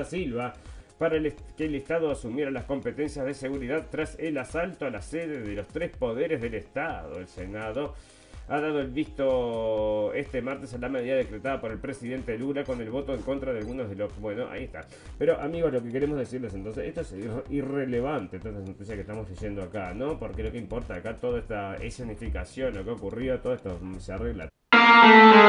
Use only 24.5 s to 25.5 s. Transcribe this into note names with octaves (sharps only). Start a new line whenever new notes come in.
A#3
A3
G#3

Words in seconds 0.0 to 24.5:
da Silva para que el Estado asumiera las competencias de seguridad tras el asalto a la sede de los tres poderes del Estado, el Senado ha dado el visto este martes a la medida decretada por el presidente Lula con el voto en contra de algunos de los... Bueno, ahí está. Pero amigos, lo que queremos decirles entonces, esto es irrelevante, todas las noticias que estamos leyendo acá, ¿no? Porque lo que importa acá, toda esta escenificación, lo que ocurrió, todo esto se arregla